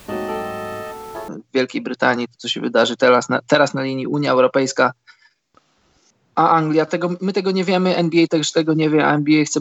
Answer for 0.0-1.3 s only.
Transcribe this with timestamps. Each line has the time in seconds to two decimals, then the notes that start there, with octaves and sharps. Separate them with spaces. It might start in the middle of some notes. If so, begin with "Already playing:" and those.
0.08 G#2 F#3 A3 A#3 C4 F#4 D#5 A5
0.28 A4 D5 G5 C6
1.15 E4 F4 G#4 C#5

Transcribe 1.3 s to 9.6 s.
w Wielkiej Brytanii, to, co się wydarzy teraz na, teraz na linii Unia Europejska, a Anglia, tego, my tego nie wiemy, NBA też tego nie wie, a NBA chce